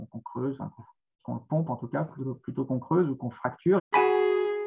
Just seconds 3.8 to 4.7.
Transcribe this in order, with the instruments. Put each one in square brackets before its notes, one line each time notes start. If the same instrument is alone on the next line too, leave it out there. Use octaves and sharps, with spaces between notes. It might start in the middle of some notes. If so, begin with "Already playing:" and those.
[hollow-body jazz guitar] F#4 G#5 B5 [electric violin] G#4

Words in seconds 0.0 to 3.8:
creuse, qu'on pompe en tout cas, plutôt, qu'on creuse ou qu'on fracture.